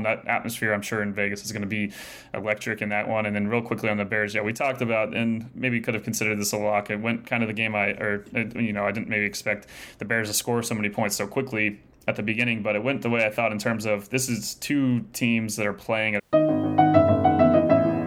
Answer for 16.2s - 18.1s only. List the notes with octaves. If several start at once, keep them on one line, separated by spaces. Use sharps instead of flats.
D#3 D#5
G#1
G#1
D#3 F#5
F#1 E5
F#1 E5
D#3 F#5
E2 E5
E3 D#5
A1 E5
E3